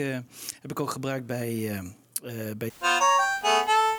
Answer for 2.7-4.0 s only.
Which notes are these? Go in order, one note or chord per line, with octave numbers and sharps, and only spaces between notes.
B3 F4 C5
C#5 A#5
G5
A3 B3 G#4
A4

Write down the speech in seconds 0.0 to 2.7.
eh, heb ik ook gebruikt bij. Eh, bij